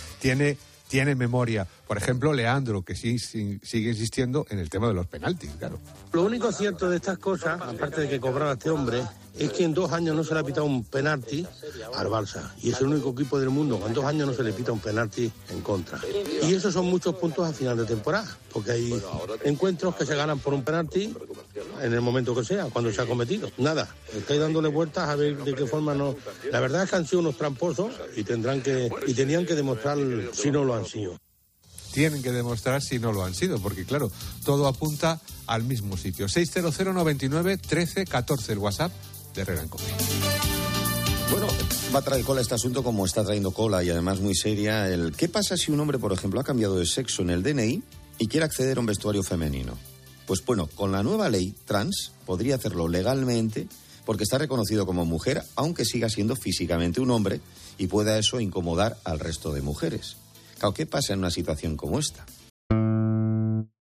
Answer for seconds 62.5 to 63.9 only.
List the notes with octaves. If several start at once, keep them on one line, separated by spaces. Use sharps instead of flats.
A2